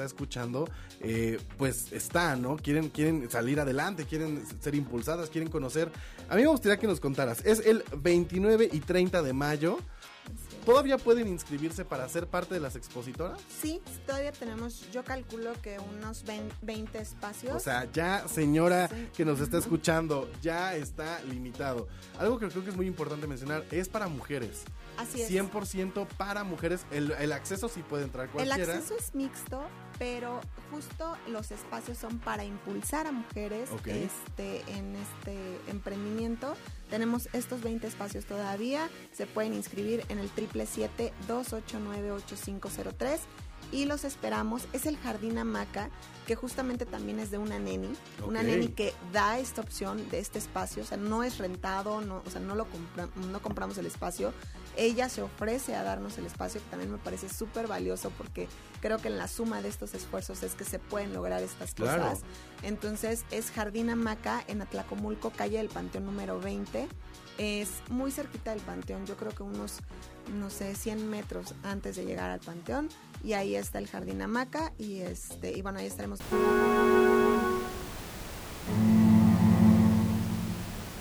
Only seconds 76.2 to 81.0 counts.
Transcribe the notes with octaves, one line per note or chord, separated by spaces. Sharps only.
G#3 A#3 F#4
F#2 A2 F3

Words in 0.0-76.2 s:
escuchando, eh, pues está, ¿no? Quieren, quieren salir adelante, quieren ser impulsadas, quieren conocer. A mí me gustaría que nos contaras. Es el 29 y 30 de mayo. ¿Todavía pueden inscribirse para ser parte de las expositoras? Sí, todavía tenemos, yo calculo que unos 20, 20 espacios. O sea, ya, señora Sí. que nos está escuchando, ya está limitado. Algo que creo que es muy importante mencionar es para mujeres. Así es. 100% para mujeres. El, el acceso sí puede entrar El cualquiera. acceso es mixto, pero justo los espacios son para impulsar a mujeres este, en este emprendimiento. Tenemos estos 20 espacios todavía. Se pueden inscribir en el 777-289-8503 y los esperamos. Es el Jardín Hamaca, que justamente también es de una neni. Una Ok. neni que da esta opción de este espacio. O sea, no es rentado, no, o sea, no, lo compra- no compramos el espacio. Ella se ofrece a darnos el espacio, que también me parece súper valioso porque creo que en la suma de estos esfuerzos es que se pueden lograr estas Claro. cosas. Entonces es Jardín Hamaca en Atlacomulco, calle del Panteón número 20. Es muy cerquita del Panteón, yo creo que unos, no sé, 100 metros antes de llegar al Panteón. Y ahí está el Jardín Hamaca. Y, este, y bueno, ahí estaremos